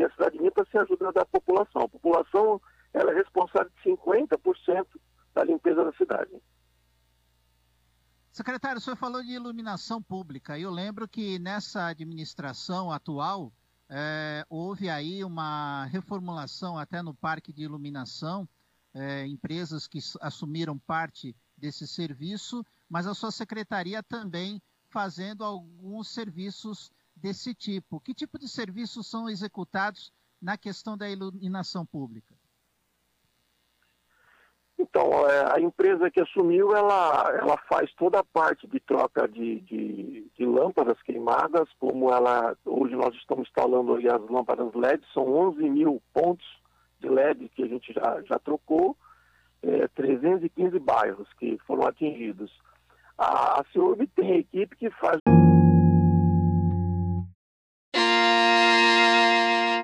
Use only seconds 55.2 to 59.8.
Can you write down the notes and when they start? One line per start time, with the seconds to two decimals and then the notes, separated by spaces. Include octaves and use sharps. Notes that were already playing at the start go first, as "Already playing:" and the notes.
55.27 F#2 E3 F3 A#3 G#5
57.94 A#3 F4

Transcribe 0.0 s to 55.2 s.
a cidade limpa sem a ajuda da população. A população ela é responsável de 50% da limpeza da cidade. Secretário, o senhor falou de iluminação pública. Eu lembro que nessa administração atual é, houve aí uma reformulação até no parque de iluminação, é, empresas que assumiram parte desse serviço, mas a sua secretaria também fazendo alguns serviços desse tipo? Que tipo de serviços são executados na questão da iluminação pública? Então, é, a empresa que assumiu, ela, ela faz toda a parte de troca de, de, de, lâmpadas queimadas, como ela, hoje nós estamos instalando ali as lâmpadas LED, são 11 mil pontos de LED que a gente já, já trocou, é, 315 bairros que foram atingidos. A, a CIURB tem equipe que faz